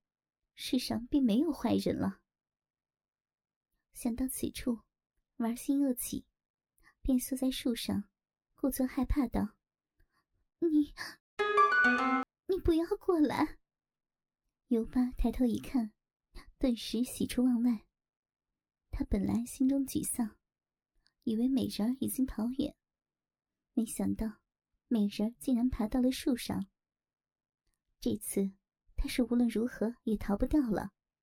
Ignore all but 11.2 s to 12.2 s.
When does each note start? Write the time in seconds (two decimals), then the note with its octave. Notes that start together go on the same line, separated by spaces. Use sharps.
11.39 G#4
11.57 D6
11.72 F#6
11.84 B3
11.98 C4